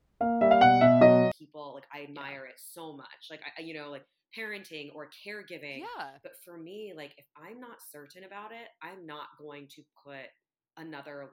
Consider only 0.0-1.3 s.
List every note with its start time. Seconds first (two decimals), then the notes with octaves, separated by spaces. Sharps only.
0.20 A#3 F5
0.41 G3 E5
0.51 F5
0.61 B2 F#5
0.81 B2 E5
1.01 F#3 D#5